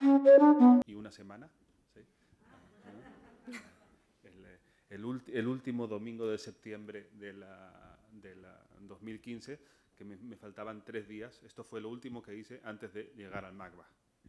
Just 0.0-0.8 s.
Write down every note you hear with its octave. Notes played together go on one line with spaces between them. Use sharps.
C#4
C#5
D4
B3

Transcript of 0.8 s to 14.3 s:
y una semana. ¿sí? el, último domingo de septiembre de la, de la 2015, que me, faltaban tres días. Esto fue lo último que hice antes de llegar al MAGBA.